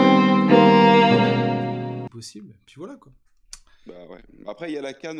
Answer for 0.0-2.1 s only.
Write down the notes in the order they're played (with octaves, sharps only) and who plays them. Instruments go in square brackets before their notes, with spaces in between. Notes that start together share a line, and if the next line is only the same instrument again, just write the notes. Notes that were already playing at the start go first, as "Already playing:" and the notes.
Already playing: [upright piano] D#3 G3 B3 [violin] C4
[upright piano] D#3 G3 B3 [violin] A#3
[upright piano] B2 G#3 C#4